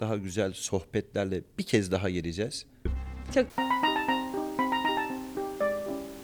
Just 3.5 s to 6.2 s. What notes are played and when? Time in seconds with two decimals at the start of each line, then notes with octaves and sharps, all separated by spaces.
3.58 C4 A#5
3.70 B5
3.83 D#4 A#5
3.88 G4
3.96 A5
4.08 C4 A#5
4.34 D#4 G4
4.59 C4 B5
4.72 A#5
4.84 D#4 A#5
4.89 G4
4.97 A5
5.10 C4
5.35 D#4 G4
5.61 G#3 D5
5.86 C#4 E4 G4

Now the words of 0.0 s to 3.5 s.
daha güzel sohbetlerle bir kez daha geleceğiz. Çok